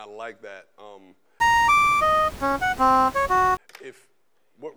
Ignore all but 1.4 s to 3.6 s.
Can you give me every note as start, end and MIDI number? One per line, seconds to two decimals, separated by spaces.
1.41 1.67 82
1.68 2.00 86
2.01 2.28 75
2.41 2.56 61
2.61 2.72 78
2.79 3.08 60
3.15 3.25 73
3.30 3.54 66